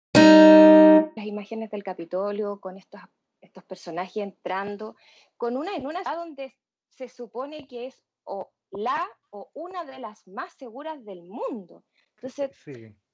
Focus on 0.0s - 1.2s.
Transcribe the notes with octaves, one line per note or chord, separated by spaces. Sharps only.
G3 D#4